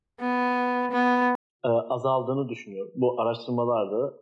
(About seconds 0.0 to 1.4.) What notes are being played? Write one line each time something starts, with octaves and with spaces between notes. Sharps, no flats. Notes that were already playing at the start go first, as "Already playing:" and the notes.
B3
B3